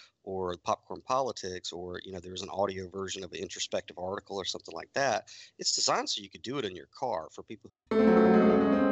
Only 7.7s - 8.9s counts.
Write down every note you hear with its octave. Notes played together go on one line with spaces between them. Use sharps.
A3
C4
F#3
A3
F#3
G#3
A3
C#4
G#3
C4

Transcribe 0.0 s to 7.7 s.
or popcorn politics or you know there's an audio version of an introspective article or something like that it's designed so you could do it in your car for people